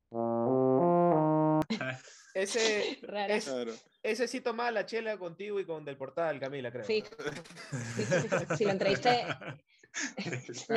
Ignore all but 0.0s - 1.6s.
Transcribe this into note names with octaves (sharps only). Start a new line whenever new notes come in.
A#2
C3
F3
D#3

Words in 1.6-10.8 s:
Ese, es- ese sí tomaba la chela contigo y con Del Portal, Camila, creo. Sí, sí, sí, sí, sí, lo entrevisté, lo